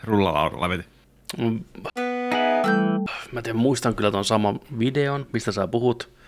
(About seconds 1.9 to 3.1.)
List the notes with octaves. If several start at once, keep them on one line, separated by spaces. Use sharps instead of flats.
B3 B4
D#4 E4 G#4 F#5
E3 G3 A3 A4 E6 F#6 G6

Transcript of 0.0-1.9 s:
Rullalaudalla veti. Mm,